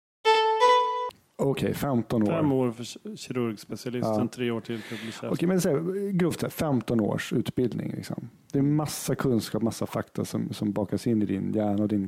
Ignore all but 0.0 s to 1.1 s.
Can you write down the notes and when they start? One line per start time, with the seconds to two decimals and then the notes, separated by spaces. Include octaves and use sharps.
0.25 A4
0.60 B4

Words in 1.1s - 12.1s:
Okej, 15 år. Fem år för kirurgspecialist, Ja. tre år till för. Okej, men så här, grovt så här, 15 års utbildning. Liksom. Det är massa kunskap, massa fakta som, som bakas in i din hjärna och din